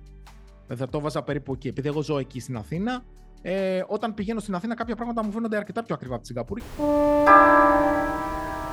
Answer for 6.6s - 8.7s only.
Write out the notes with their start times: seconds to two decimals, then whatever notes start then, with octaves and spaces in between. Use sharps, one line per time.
6.81 D4
7.26 D#3 E4 G4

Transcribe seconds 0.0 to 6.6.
Δεν θα το βάζα περίπου εκεί. Επειδή εγώ ζω εκεί στην Αθήνα, ε, όταν πηγαίνω στην Αθήνα, κάποια πράγματα μου φαίνονται αρκετά πιο ακριβά από τη Σιγκαπούρη